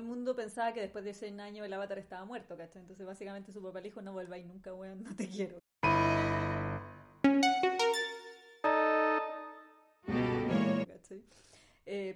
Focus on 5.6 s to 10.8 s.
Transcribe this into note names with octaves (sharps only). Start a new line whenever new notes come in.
G1 E4 D#5 B5 D#7
C#4
F#5
F#4
A#4
A6
D#4 A4 D5 D#5 A#5
G1 C#2 B2 F#4 G4 A4 D#5
A#2 E3 G#3 A#3 C#5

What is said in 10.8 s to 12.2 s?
¿cachai? Eh,